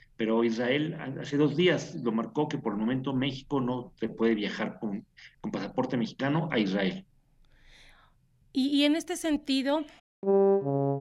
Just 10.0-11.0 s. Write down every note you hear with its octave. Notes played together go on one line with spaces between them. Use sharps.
G3
C#3